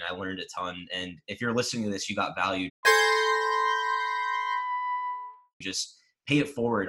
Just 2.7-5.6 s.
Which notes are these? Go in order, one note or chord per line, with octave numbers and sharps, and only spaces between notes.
A4 C5 G#5 B5 C6 G6 A#6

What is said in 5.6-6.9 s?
Just pay it forward.